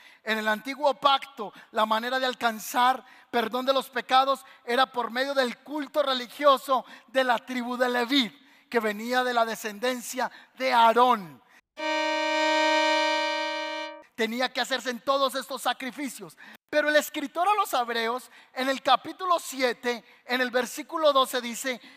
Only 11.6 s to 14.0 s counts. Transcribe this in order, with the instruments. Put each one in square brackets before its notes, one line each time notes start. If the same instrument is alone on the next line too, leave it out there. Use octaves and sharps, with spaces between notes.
[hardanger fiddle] D#4 D5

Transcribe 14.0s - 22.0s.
tenía que hacerse en todos estos sacrificios. Pero el escritor a los hebreos, en el capítulo 7, en el versículo 12 dice,